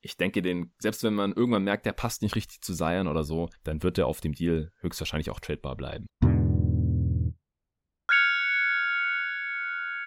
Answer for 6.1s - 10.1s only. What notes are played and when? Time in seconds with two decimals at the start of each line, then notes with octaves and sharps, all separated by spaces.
6.22 E2 G#2 B2 D3
8.09 F6 F#6 G#6 C#7 F7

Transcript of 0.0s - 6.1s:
Ich denke, den selbst wenn man irgendwann merkt, der passt nicht richtig zu Zion oder so, dann wird er auf dem Deal höchstwahrscheinlich auch tradebar bleiben.